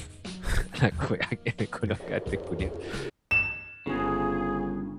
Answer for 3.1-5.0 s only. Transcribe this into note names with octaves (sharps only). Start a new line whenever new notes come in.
E7
G1 G2 C#3 G#4